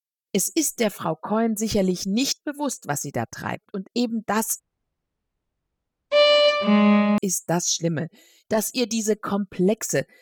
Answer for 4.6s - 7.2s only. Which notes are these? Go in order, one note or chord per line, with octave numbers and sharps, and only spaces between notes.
D5
G#3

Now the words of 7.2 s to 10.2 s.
ist das Schlimme, dass ihr diese Komplexe